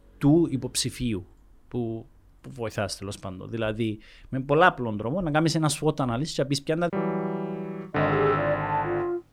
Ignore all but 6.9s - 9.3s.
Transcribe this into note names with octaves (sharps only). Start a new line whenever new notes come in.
E3 F#3 G3
G#1 D3 D#5
G4 G#4 E6
F4 D5
A5
F4